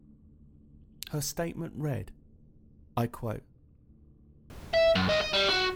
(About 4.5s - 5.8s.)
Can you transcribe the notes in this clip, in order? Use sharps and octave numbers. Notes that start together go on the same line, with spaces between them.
E5
F#2
C2 D#5
D#5
G3
F#4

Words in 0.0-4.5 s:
Her statement read, I quote,